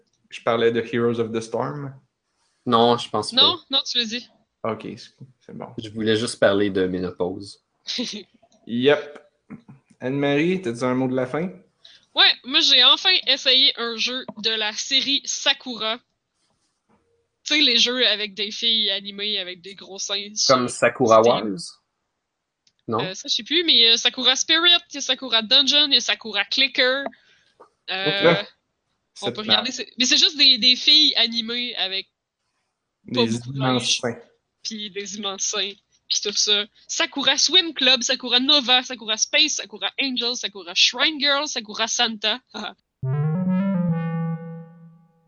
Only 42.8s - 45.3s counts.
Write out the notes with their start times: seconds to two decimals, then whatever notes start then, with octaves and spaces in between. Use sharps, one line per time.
43.03 C3
43.13 D3
43.24 D#3
43.35 F#3
43.46 F#3
43.60 G3
43.74 F3
43.89 E3